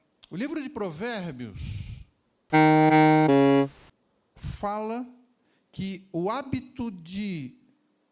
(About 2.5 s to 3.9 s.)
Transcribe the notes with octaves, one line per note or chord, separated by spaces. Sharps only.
D#3
D#3
C#3